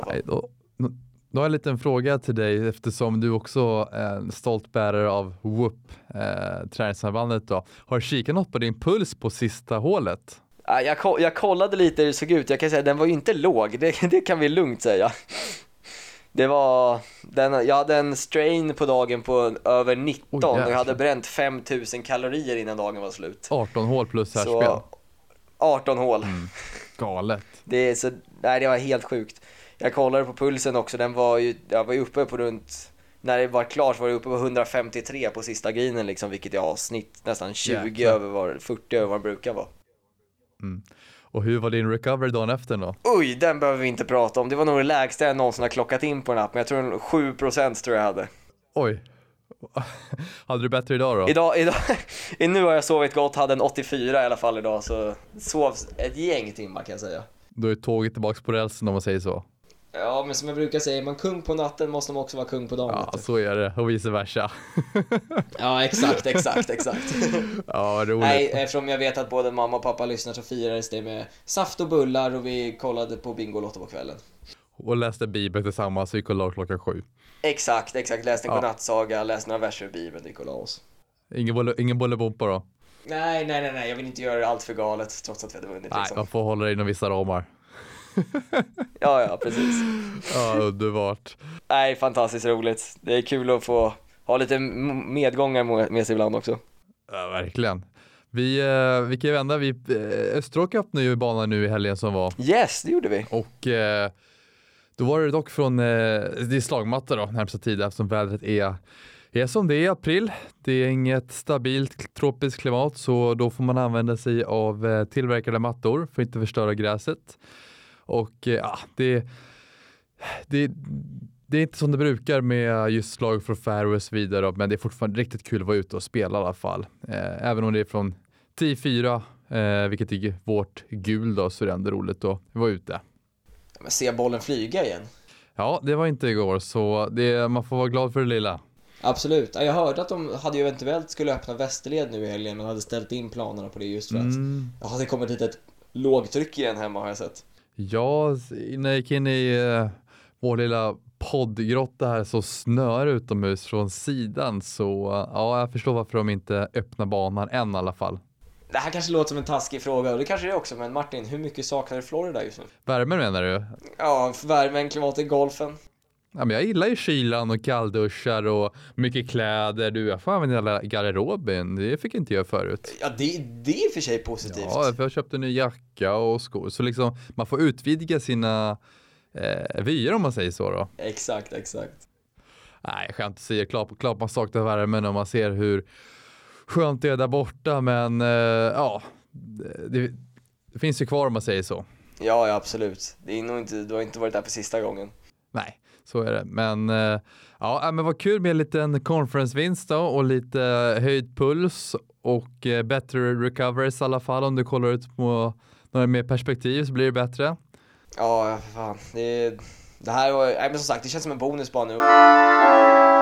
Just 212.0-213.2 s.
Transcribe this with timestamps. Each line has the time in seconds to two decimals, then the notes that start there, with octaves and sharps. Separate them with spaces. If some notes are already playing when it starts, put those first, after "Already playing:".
Already playing: D4 F4 A4
212.09 B5
212.34 A5
212.50 F5
212.59 C#4 E4 G4 E5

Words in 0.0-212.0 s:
fall. Nej, då, då har jag en liten fråga till dig eftersom du också är en stolt bärare av Whoop, eh, träningsarmbandet. Har du kikat något på din puls på sista hålet? Ja, Jag, jag kollade lite hur det såg ut, jag kan säga den var ju inte låg, det, det kan vi lugnt säga. Det var, den, jag hade en strain på dagen på över 19 Oj, och jag hade bränt 5000 kalorier innan dagen var slut. 18 hål plus härspel. Så 18 hål. Galet. Det, så, nej, det var helt sjukt. Jag kollade på pulsen också, den var ju, jag var ju uppe på runt, när det var klart var det uppe på 153 på sista greenen liksom, vilket är avsnitt nästan 20 Jäklar. över vad, 40 över vad det brukar vara. Och hur var din recovery dagen efter då? Oj, den behöver vi inte prata om. Det var nog det lägsta jag någonsin har klockat in på en app, men jag tror en 7% tror jag hade. Oj. Hade du bättre idag då? Idag, idag, nu har jag sovit gott, hade en 84 i alla fall idag, så sov ett gäng timmar kan jag säga. Då är tåget tillbaks på rälsen om man säger så. Ja, men som jag brukar säga, är man kung på natten måste man också vara kung på dagen. Ja, så är det och vice versa. ja exakt, exakt, exakt. ja, roligt. Nej, eftersom jag vet att både mamma och pappa lyssnar så firades det med saft och bullar och vi kollade på Bingolotto på kvällen. Och läste Bibeln tillsammans och gick och la klockan sju. Exakt, exakt. Läste en Ja. godnattsaga, läste några verser ur Bibeln, gick och la oss. Ingen, bolle, ingen Bolibompa då? Nej, nej, nej, nej, jag vill inte göra det allt för galet trots att vi hade vunnit Nej, liksom. man får hålla det inom vissa ramar. Ja, ja, precis. Ja, underbart. Nej, fantastiskt roligt. Det är kul att få ha lite medgångar med sig ibland också. Ja, verkligen. Vi, eh, vi kan ju vända, vi, eh, Österåker öppnade ju banan nu i helgen som var Yes, det gjorde vi. och eh, då var det dock från, det är slagmatta då närmsta tid eftersom vädret är, är som det är i april. Det är inget stabilt tropiskt klimat så då får man använda sig av tillverkade mattor för att inte förstöra gräset. Och eh, ja, det, det, det är inte som det brukar med just slag från Faroe och så vidare, men det är fortfarande riktigt kul att vara ute och spela i alla fall. Eh, även om det är från 10-4, eh, vilket är vårt gul då, så är det ändå roligt att vara ute. Men se bollen flyga igen. Ja, det var inte igår, så det, man får vara glad för det lilla. Absolut. Ja, Jag hörde att de hade ju eventuellt skulle öppna Västerled nu i helgen och hade ställt in planerna på det just för att Mm. ja, det kommer ett litet lågtryck igen hemma har jag sett. Ja, när jag gick in i eh, vår lilla poddgrotta här så snöar utomhus från sidan, så eh, ja, jag förstår varför de inte öppnar banan än i alla fall. Det här kanske låter som en taskig fråga och det kanske det är också, men Martin, hur mycket saknar du Florida just nu? Värmen menar du? Ja, värmen, klimatet, golfen. Ja, men jag gillar ju kylan och kallduschar och mycket kläder. Du, jag får använda hela garderoben. Det fick jag inte göra förut. Ja, det, det är i och för sig positivt. Ja, för jag köpte en ny jacka och skor. Så liksom, man får utvidga sina eh, vyer om man säger så då. Exakt, exakt. Nej, skämt åsido. Klart, klart man saknar värmen när man ser hur skönt det är där borta. Men eh, ja, det, det finns ju kvar om man säger så. Ja, ja, absolut. Det är nog inte, du har inte varit där för sista gången. Nej, så är det. Men eh, ja, äh, men vad kul med en liten conference-vinst då och lite höjd puls och eh, bättre recoveries i alla fall. Om du kollar ut på några mer perspektiv så blir det bättre. Ja, för fan. Det, det här var, nej, men som sagt, det känns som en bonus bara nu att